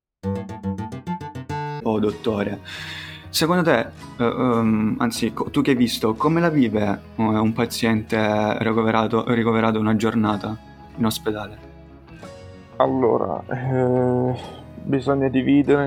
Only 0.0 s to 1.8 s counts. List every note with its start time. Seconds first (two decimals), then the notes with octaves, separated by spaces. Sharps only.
0.23 G2
0.35 A2
0.49 A2
0.63 G2
0.78 A2
0.92 C3
1.07 F3
1.21 D3
1.35 C3
1.49 D3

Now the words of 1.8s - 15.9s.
o dottore, secondo te, uh, um, anzi tu che hai visto, come la vive uh, un paziente ricoverato, ricoverato una giornata in ospedale? Allora, eh, bisogna dividere